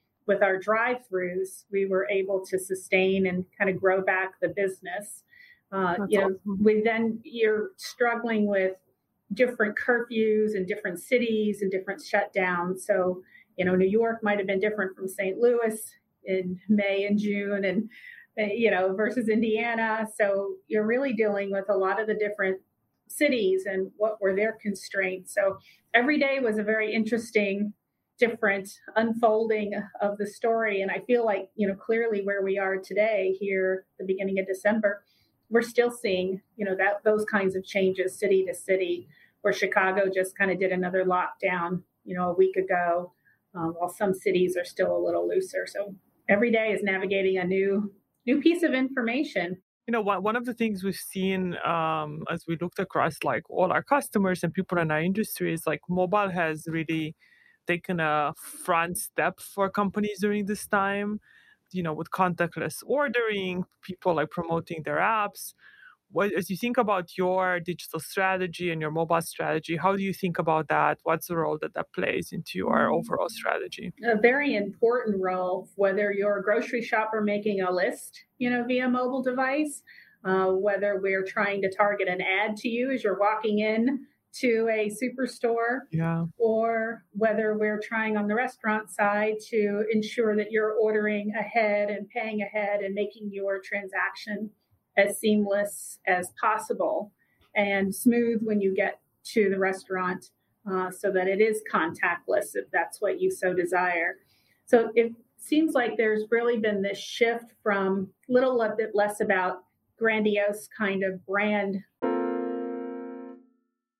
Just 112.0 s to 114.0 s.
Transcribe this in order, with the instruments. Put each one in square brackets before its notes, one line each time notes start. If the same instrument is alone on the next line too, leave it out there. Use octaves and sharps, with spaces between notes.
[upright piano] A#3 C4 F4 A4 A#4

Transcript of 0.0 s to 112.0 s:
with our drive-throughs, we were able to sustain and kind of grow back the business. Uh, you know, awesome. we then you're struggling with different curfews in different cities and different shutdowns. So, you know, New York might have been different from St. Louis in May and June, and you know, versus Indiana. So you're really dealing with a lot of the different cities and what were their constraints. So every day was a very interesting different unfolding of the story. And I feel like, you know, clearly where we are today here, the beginning of December, we're still seeing, you know, that those kinds of changes city to city, where Chicago just kind of did another lockdown, you know, a week ago, um, while some cities are still a little looser. So every day is navigating a new new piece of information you know one, of the things we've seen um, as we looked across like all our customers and people in our industry is like mobile has really taken a front step for companies during this time you know with contactless ordering people like promoting their apps. What, as you think about your digital strategy and your mobile strategy how do you think about that? What's the role that that plays into your overall strategy? A very important role whether you're a grocery shopper making a list you know via mobile device uh, whether we're trying to target an ad to you as you're walking in to a superstore yeah. or whether we're trying on the restaurant side to ensure that you're ordering ahead and paying ahead and making your transaction as seamless as possible and smooth when you get to the restaurant uh, so that it is contactless if that's what you so desire. So it seems like there's really been this shift from a little bit less about grandiose kind of brand